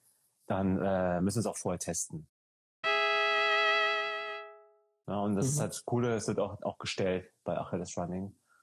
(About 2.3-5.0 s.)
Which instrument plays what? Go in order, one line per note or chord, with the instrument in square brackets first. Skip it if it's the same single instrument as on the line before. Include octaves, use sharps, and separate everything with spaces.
[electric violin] G#4 E5